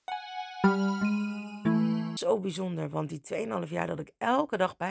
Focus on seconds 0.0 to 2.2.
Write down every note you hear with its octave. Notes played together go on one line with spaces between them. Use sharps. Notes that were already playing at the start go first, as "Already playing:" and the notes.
F#5 G#5
G3 B5 F6
G#3 D#7
E3 A3 E4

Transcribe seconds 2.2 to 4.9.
zo bijzonder, want die 2,5 jaar dat ik elke dag bij